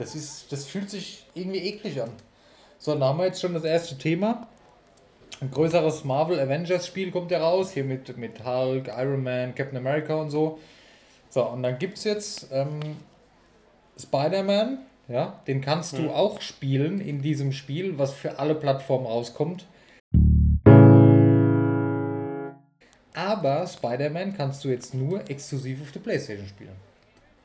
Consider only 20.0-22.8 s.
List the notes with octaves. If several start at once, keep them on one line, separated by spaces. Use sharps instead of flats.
D1
A2 C#3 E3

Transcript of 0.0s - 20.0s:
Das ist, das fühlt sich irgendwie eklig an. So, dann haben wir jetzt schon das erste Thema. Ein größeres Marvel Avengers Spiel kommt ja raus, hier mit, mit Hulk, Iron Man, Captain America und so. So, und dann gibt es jetzt ähm, Spider-Man, ja, den kannst du Hm. auch spielen in diesem Spiel, was für alle Plattformen rauskommt.